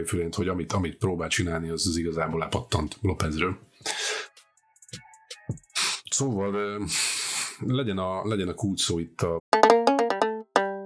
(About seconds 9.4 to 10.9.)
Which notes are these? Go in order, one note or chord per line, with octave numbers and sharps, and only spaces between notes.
A3
A3
A#3
C#4
A#3
G3
A3
G3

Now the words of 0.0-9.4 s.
fölényt, hogy amit, amit próbál csinálni, az, az igazából lepattant Lopezről. Szóval legyen a, legyen a kulcs szó itt, a,